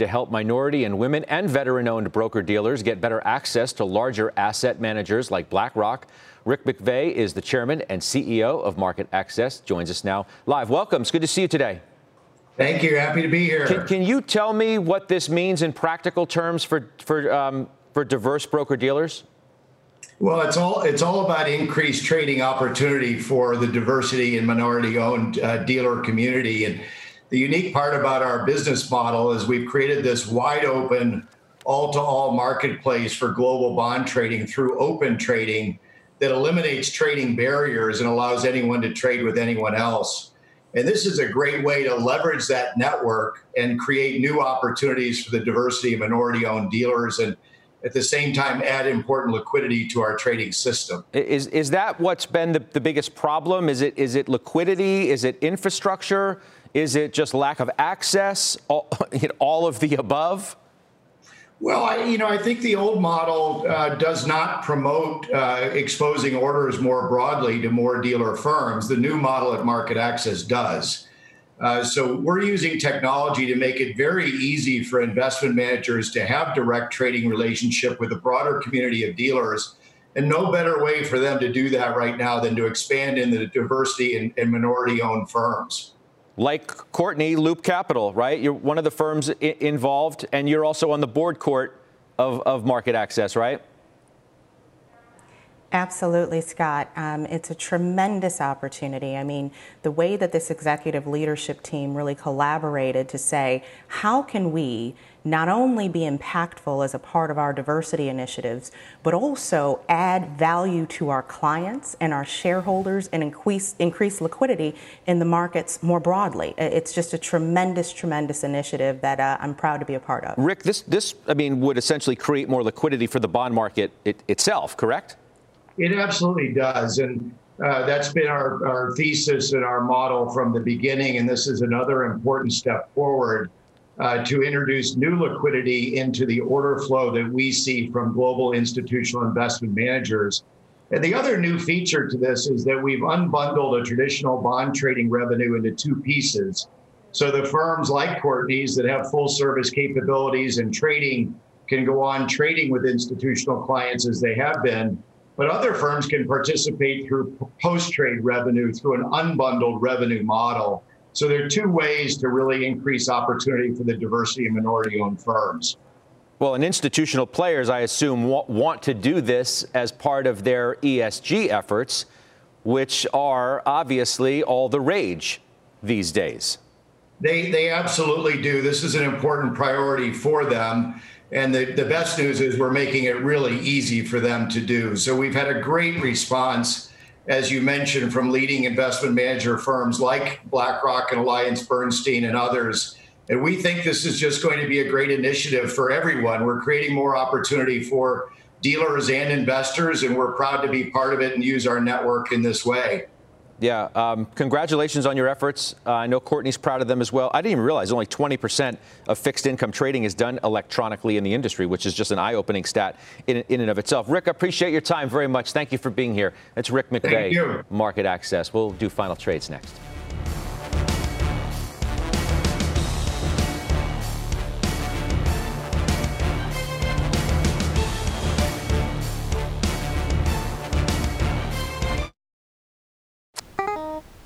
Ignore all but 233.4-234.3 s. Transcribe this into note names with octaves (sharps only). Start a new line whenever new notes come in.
G4
G#4
D#4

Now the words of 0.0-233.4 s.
to help minority and women and veteran owned broker dealers get better access to larger asset managers like BlackRock. Rick McVey is the chairman and CEO of MarketAxess, joins us now live. Welcome. It's good to see you today. Thank you. Happy to be here. Can, can you tell me what this means in practical terms for, for, um, for diverse broker dealers? Well, it's all it's all about increased trading opportunity for the diversity and minority-owned uh, dealer community. And the unique part about our business model is we've created this wide open, all-to-all marketplace for global bond trading through open trading that eliminates trading barriers and allows anyone to trade with anyone else. And this is a great way to leverage that network and create new opportunities for the diversity of minority-owned dealers and at the same time add important liquidity to our trading system. Is, is that what's been the, the biggest problem? Is it, is it liquidity? Is it infrastructure? Is it just lack of access? All, all of the above? Well, I, you know, I think the old model uh, does not promote uh, exposing orders more broadly to more dealer firms. The new model at MarketAxess does. Uh, so we're using technology to make it very easy for investment managers to have direct trading relationship with a broader community of dealers. And no better way for them to do that right now than to expand in the diversity and, and minority owned firms. Like Courtney, Loop Capital, right? You're one of the firms I- involved, and you're also on the board court of, of MarketAxess, right? Absolutely, Scott. Um, it's a tremendous opportunity. I mean, the way that this executive leadership team really collaborated to say, how can we not only be impactful as a part of our diversity initiatives, but also add value to our clients and our shareholders and increase, increase liquidity in the markets more broadly. It's just a tremendous, tremendous initiative that uh, I'm proud to be a part of. Rick, this, this, I mean, would essentially create more liquidity for the bond market it, itself, correct? It absolutely does. And uh, that's been our, our thesis and our model from the beginning. And this is another important step forward uh, to introduce new liquidity into the order flow that we see from global institutional investment managers. And the other new feature to this is that we've unbundled a traditional bond trading revenue into two pieces. So the firms like Courtney's that have full service capabilities and trading can go on trading with institutional clients as they have been but other firms can participate through post trade revenue through an unbundled revenue model. So there are two ways to really increase opportunity for the diversity and minority owned firms. Well, and institutional players, I assume, want to do this as part of their ESG efforts, which are obviously all the rage these days. They, they absolutely do. This is an important priority for them. And the, the best news is we're making it really easy for them to do. So we've had a great response. as you mentioned, from leading investment manager firms like BlackRock and AllianceBernstein and others. And we think this is just going to be a great initiative for everyone. We're creating more opportunity for dealers and investors, and we're proud to be part of it and use our network in this way. Yeah, um, congratulations on your efforts. Uh, I know Courtney's proud of them as well. I didn't even realize only 20% of fixed income trading is done electronically in the industry, which is just an eye opening stat in, in and of itself. Rick, I appreciate your time very much. Thank you for being here. It's Rick McVey, Market Access. We'll do final trades next.